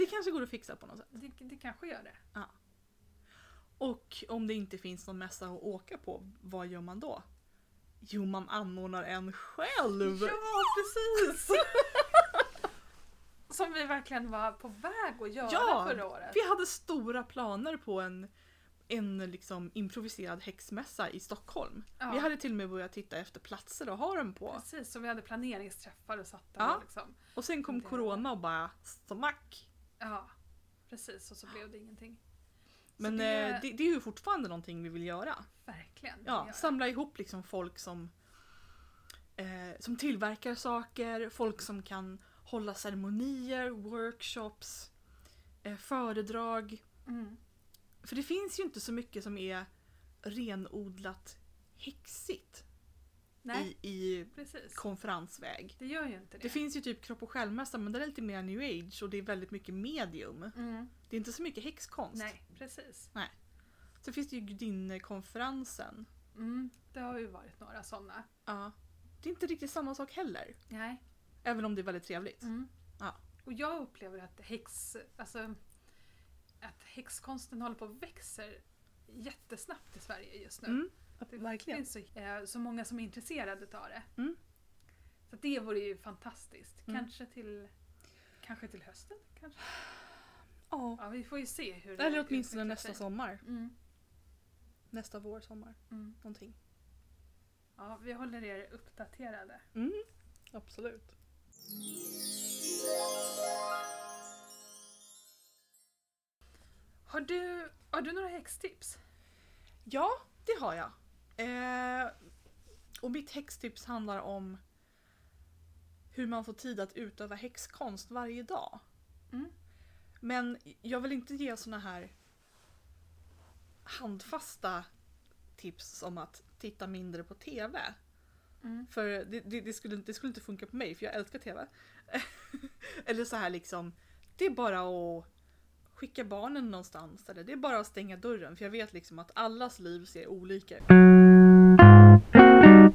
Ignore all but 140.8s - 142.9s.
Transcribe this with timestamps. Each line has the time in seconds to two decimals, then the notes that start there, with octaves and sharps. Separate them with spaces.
140.90 F#3
141.79 G#2 F4
142.35 A#3 C4 F#4
142.61 G3 D#4 F#4